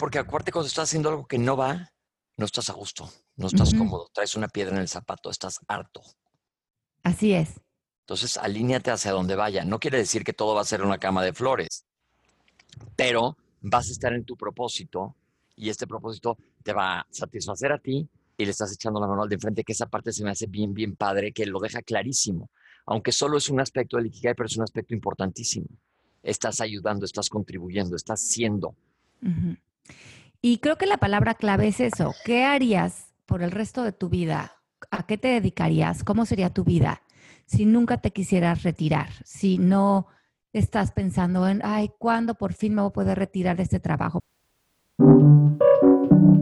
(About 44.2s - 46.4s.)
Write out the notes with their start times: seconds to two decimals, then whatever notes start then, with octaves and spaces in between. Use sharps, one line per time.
44.99 D3 D#3 B3 C#4 D4 G4
45.22 D3
45.61 B4 C#5 D5
45.82 C#4 F#4 B4
46.11 D#3 F#3 D4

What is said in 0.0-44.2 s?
Porque acuérdate cuando estás haciendo algo que no va, no estás a gusto, no estás cómodo, traes una piedra en el zapato, estás harto. Así es. Entonces, alíñate hacia donde vaya. No quiere decir que todo va a ser una cama de flores, pero vas a estar en tu propósito y este propósito te va a satisfacer a ti y le estás echando la mano al de enfrente, que esa parte se me hace bien, bien padre, que lo deja clarísimo. Aunque solo es un aspecto del Ikigai, pero es un aspecto importantísimo. Estás ayudando, estás contribuyendo, estás siendo. Y creo que la palabra clave es eso. ¿Qué harías por el resto de tu vida? ¿A qué te dedicarías? ¿Cómo sería tu vida si nunca te quisieras retirar? Si no estás pensando en, ay, ¿cuándo por fin me voy a poder retirar de este trabajo?